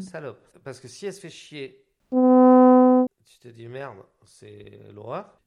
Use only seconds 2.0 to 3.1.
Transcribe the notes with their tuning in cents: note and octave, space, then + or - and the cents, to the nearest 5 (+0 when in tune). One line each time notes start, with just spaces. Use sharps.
B3 +45